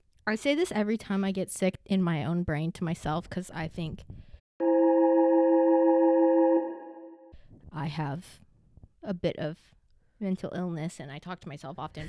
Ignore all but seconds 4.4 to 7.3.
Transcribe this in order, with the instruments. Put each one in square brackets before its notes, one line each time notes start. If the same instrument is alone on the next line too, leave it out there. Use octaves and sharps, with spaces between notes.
[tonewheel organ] E4 C5 G#5 A#5